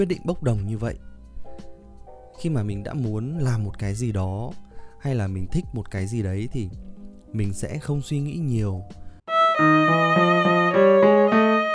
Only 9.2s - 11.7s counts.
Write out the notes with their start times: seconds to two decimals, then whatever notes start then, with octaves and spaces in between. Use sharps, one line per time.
9.30 E5
9.58 D#3 D#5
9.88 E3
10.16 F3
10.45 F3
10.74 G3 C#5
11.02 G#3
11.31 A3 D#5